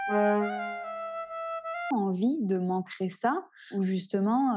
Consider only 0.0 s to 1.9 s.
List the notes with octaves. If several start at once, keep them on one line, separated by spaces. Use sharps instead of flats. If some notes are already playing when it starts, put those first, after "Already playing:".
Already playing: G5
G#3
F5
F#5
F5
E5
E5
E5
F5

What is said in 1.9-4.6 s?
envie de m'ancrer ça? Ou justement,